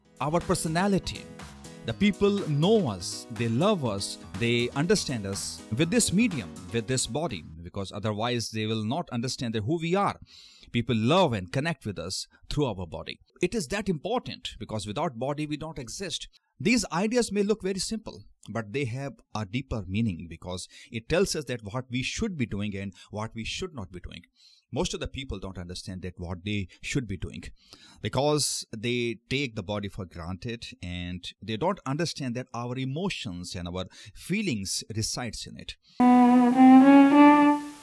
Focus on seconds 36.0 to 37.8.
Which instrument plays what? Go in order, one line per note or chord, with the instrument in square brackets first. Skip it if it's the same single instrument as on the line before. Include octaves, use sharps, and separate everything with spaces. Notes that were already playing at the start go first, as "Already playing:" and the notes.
Already playing: [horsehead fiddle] B3
C4
C#4
D4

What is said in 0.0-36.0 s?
our personality. The people know us, they love us, they understand us with this medium, with this body, because otherwise they will not understand who we are. People love and connect with us through our body. It is that important because without body we don't exist. These ideas may look very simple, but they have a deeper meaning because it tells us that what we should be doing and what we should not be doing. Most of the people don't understand that what they should be doing because they take the body for granted and they don't understand that our emotions and our feelings resides in it.